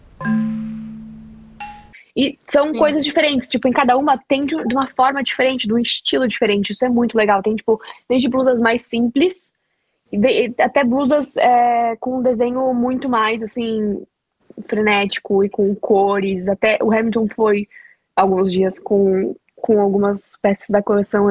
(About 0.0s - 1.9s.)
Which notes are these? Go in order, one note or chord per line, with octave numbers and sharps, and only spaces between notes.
D#3 A3
G#5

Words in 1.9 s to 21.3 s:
E são Sim. coisas diferentes, tipo, em cada uma tem de, uma forma diferente, de um estilo diferente. Isso é muito legal. Tem, tipo, desde blusas mais simples, até blusas é, com um desenho muito mais, assim, frenético e com cores. Até o Hamilton foi alguns dias com, com algumas peças da coleção.